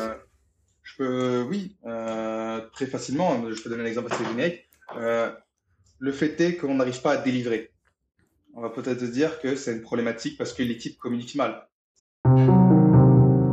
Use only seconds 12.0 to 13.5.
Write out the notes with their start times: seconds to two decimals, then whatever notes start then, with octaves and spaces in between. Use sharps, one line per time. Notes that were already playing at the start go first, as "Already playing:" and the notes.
12.25 C3
12.48 F#3
12.70 D#3
12.93 C3
13.17 C3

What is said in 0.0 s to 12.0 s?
Euh, Je peux, oui, euh, très facilement. Je peux donner un exemple assez générique. Euh, le fait est qu'on n'arrive pas à délivrer. On va peut-être dire que c'est une problématique parce que l'équipe communique mal.